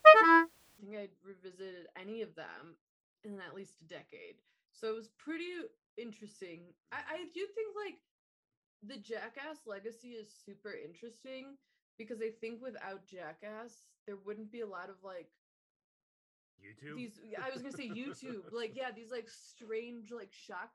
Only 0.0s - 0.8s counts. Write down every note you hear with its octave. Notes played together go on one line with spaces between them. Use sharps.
D#5
A4
E4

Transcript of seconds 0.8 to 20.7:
think I'd revisited any of them in at least a decade. So it was pretty interesting. I, I do think like the Jackass legacy is super interesting because I think without Jackass, there wouldn't be a lot of like YouTube. these i was gonna say youtube like yeah these like strange like shock